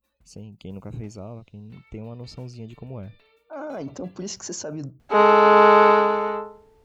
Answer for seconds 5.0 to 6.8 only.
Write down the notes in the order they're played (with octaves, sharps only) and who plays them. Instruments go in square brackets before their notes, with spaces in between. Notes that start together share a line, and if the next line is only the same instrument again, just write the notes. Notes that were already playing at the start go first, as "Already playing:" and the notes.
[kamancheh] G#3 A4